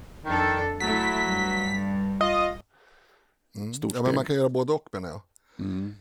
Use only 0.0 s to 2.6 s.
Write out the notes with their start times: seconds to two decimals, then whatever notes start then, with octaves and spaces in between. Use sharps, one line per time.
0.25 F2 D#3 D4 A4
0.80 F#3 A3 E4 B6
1.25 G2
2.21 F4 D#5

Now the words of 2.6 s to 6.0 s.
mm. stort Ja, men man kan göra både och menar jag. Mm.